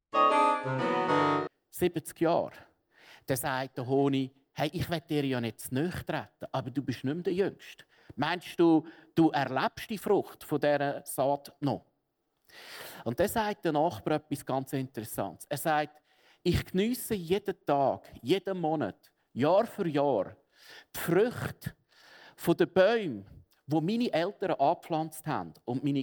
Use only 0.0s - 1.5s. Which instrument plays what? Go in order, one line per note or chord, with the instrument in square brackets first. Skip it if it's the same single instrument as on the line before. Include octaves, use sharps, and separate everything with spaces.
[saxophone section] A2 C4 D4 C#5 D#5
C4 D4 D#4 G#4
C3
E3 F#3 A#3 B3
G2 D3 E3 F#4 A#4 D#5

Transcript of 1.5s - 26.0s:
70 Jahre. Dann sagt der Honig, hey, ich will dir ja nicht zu treten, aber du bist nicht mehr der Jüngste. Meinst du, du erlebst die Frucht von dieser Saat noch? Und dann sagt der Nachbar etwas ganz Interessantes. Er sagt, ich genieße jeden Tag, jeden Monat, Jahr für Jahr die Früchte von den Bäumen, die meine Eltern angepflanzt haben und meine